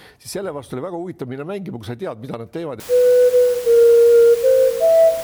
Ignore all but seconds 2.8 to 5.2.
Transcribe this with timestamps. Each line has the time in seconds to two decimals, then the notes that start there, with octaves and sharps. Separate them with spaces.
2.90 B4
3.32 B4
3.65 A#4
4.43 C5
4.81 E5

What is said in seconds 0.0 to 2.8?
siis selle vastu oli väga huvitav minna mängima, kui sa ei tead, mida nad teevad